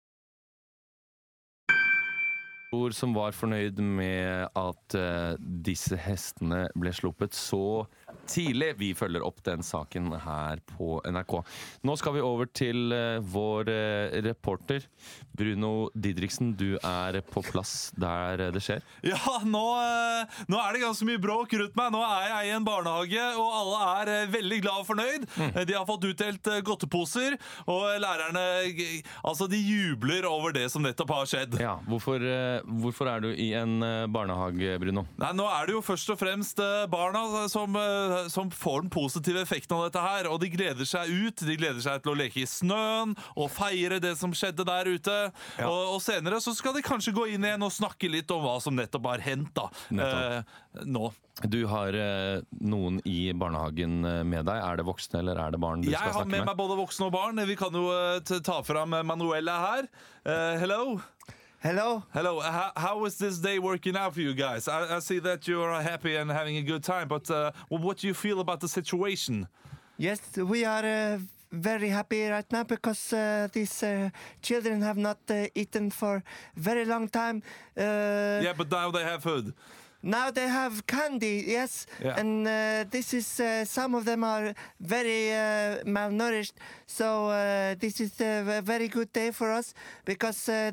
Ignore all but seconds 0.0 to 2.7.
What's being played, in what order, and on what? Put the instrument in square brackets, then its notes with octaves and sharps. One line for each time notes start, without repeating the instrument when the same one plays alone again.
[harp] G6 D7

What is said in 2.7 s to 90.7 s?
ord som var fornøyd med at eh, disse hestene ble sluppet så tidlig. Vi følger opp den saken her på NRK. Nå skal vi over til eh, vår eh, reporter Bruno Didriksen. Du er på plass der eh, det skjer. Ja, nå, eh, nå er det ganske mye bråk rundt meg. Nå er jeg i en barnehage, og alle er veldig glad og fornøyd. Mm. De har fått utdelt godteposer, og lærerne Altså, de jubler over det som nettopp har skjedd. Ja, hvorfor, eh, hvorfor er du i en eh, barnehage, Bruno? Nei, Nå er det jo først og fremst eh, barna som, som får den positive effekten av dette her. Og de gleder seg ut. De gleder seg til å leke i snøen og feire det som skjedde der ute. Og, og senere så skal de kanskje gå inn igjen og snakke litt om hva som nettopp har hendt da. Nettopp. Eh, nå. Du har eh, noen i barnehagen eh, med deg. Er det voksne eller er det barn du Jeg skal har snakke med med? meg både voksne og barn. Vi kan jo eh, t- ta fram eh, Manuela her. Eh, hello. Hello. Hello. How, how is this day working out for you guys? I, I see that you are happy and having a good time, but uh, what do you feel about the situation? Yes, we are uh, very happy right now because uh, these uh, children have not uh, eaten for very long time. Uh, Yeah, but now they have food. Now they have candy, yes, Yeah. and uh, this is uh, some of them are very uh, malnourished. So uh, this is a very good day for us because uh,